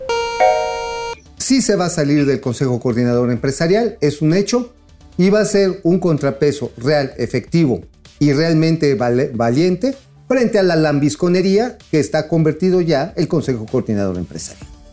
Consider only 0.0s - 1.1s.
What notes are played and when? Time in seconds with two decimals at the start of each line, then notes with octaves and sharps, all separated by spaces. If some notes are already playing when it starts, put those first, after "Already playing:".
Already playing: C5
0.09 A#4
0.40 C5 D#5 F#5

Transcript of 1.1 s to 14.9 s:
sí se va a salir del Consejo Coordinador Empresarial, es un hecho, y va a ser un contrapeso real, efectivo y realmente valiente frente a la lambisconería que está convertido ya el Consejo Coordinador Empresarial.